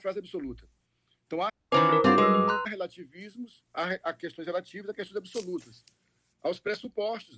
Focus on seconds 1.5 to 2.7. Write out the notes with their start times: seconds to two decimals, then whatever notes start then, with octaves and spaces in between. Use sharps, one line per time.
1.72 D#3 E3 C#4 B4 C5 D6
1.89 E4 A#4
2.04 G2 F#3 C4 F4 D6
2.18 G#3 B4 E6
2.34 B4
2.48 A#5 C6 F#6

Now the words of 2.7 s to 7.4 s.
relativismos, há, questões relativas, há questões absolutas. Há os pressupostos,